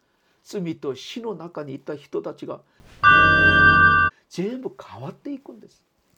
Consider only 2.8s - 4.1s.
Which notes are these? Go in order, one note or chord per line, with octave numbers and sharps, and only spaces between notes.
F#1 F2 D#3 D6 F#6 G6